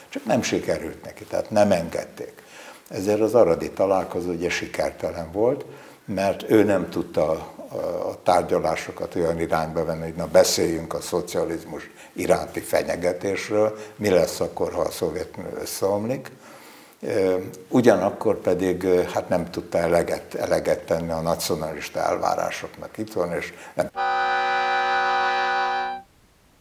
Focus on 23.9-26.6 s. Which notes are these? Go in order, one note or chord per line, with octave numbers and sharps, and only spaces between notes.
F#3 B3 G5